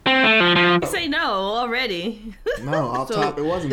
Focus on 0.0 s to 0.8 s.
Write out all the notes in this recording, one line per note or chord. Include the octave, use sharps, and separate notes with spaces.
C4
A3
F3
F3